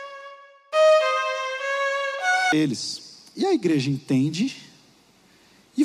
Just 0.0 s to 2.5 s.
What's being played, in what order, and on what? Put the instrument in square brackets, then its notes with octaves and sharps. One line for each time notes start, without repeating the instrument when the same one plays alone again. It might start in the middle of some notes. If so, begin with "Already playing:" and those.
Already playing: [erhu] C#5
D#5
C5
C#5
F#5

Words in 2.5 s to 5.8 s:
eles. E a igreja entende e